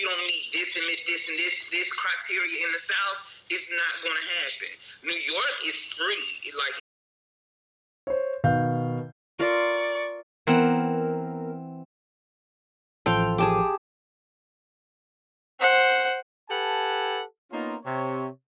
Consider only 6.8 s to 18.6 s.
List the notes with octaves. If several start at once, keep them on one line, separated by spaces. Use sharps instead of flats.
C5 C#5
B2 D#3 F5 G6
F4 A4 A#4 D5 C#6
E3 B3 C4 A#4 F#5
A1 F3 A4 F5 G5 C6
G4 G#4 A5 D6
C5 F#5
G4 A4 B4 F#5 G#5 A5
A#3 B3 C#4 D#4 F4
C3 C#5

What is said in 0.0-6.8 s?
you don't meet this and this and this this criteria in the South, it's not going to happen. New York is free, like